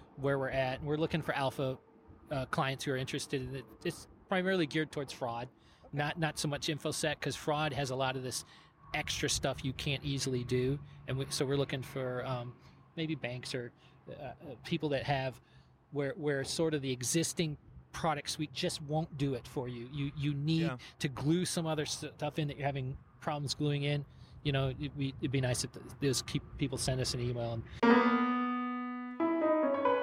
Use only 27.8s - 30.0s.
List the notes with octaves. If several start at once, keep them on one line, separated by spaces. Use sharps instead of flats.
A#3
B3
E4
D#4
C#4
C#5
B4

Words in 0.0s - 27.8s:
where we're at, and we're looking for alpha uh, clients who are interested in it. It's primarily geared towards fraud, not not so much infosec because fraud has a lot of this extra stuff you can't easily do, and we, so we're looking for um, maybe banks or uh, uh, people that have where where sort of the existing product suite just won't do it for you. You you need Yeah. to glue some other stuff in that you're having problems gluing in. You know, it'd be, it'd be nice if those keep people send us an email and